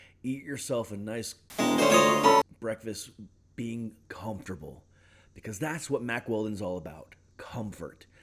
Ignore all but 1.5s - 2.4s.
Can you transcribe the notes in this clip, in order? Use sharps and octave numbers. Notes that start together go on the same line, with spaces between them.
E1 G#3
D2 C#4 C5
F4 C#5 D#5
C#4 A4 A5 B5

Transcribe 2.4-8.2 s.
breakfast being comfortable because that's what Mack Weldon's all about comfort,